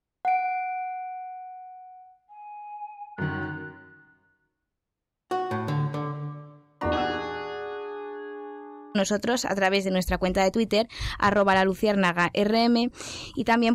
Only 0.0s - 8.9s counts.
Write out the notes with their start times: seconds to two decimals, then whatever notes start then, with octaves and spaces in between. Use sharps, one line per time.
0.25 F#5 D7
2.30 G#5
3.18 F#2 D#3 F#6
5.31 F#4
5.51 A2
5.68 D3
5.94 D3
6.81 E2 A#2 D4 F#4 A#5
6.93 D#4 G4 G#4 E6